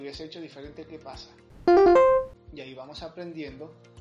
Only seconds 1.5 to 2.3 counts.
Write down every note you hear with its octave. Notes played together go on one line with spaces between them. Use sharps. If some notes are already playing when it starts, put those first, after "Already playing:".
F4
G4
F4
C5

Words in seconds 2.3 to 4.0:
Y ahí vamos aprendiendo